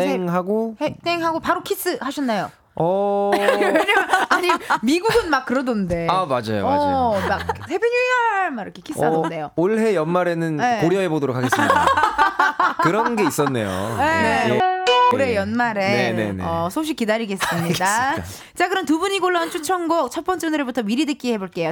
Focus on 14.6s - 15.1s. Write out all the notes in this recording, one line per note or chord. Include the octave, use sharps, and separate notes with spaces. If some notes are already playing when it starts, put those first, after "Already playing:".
Already playing: F#4
B4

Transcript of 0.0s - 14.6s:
땡 하고 해- 땡 하고 바로 키스 하셨나요? 어. 아니 미국은 막 그러던데. 아 맞아요, 맞아요. 어, 막 Happy New Year 막 이렇게 키스하던데요. 어, 올해 연말에는 네. 고려해 보도록 하겠습니다. 그런 게 있었네요. 네, 예.